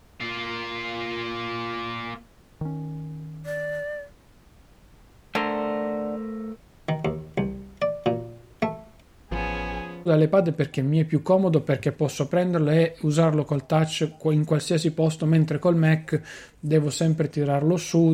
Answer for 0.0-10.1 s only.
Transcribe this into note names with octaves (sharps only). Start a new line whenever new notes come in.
A#3 F4
D#3 C#4
D5
D3 A3 A#4 C5
D#3
D#2
C2
D5
A#2
A3
A1 F3 B3 C#4 G#4 G#5